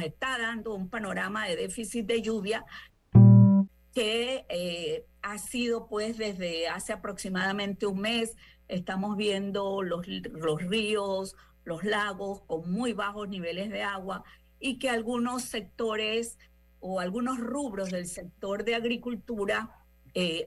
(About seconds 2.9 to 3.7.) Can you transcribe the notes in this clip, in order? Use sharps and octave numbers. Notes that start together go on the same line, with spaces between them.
A#2 G3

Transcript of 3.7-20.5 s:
que eh, ha sido pues desde hace aproximadamente un mes, estamos viendo los, los ríos, los lagos con muy bajos niveles de agua y que algunos sectores o algunos rubros del sector de agricultura, eh,